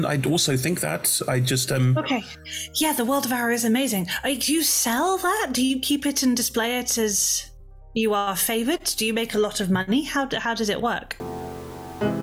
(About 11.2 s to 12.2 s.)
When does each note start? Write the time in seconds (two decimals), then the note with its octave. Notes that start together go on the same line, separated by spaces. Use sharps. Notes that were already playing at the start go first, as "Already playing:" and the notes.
Already playing: E2 C3 F3 A3
12.01 C3 E3 G#3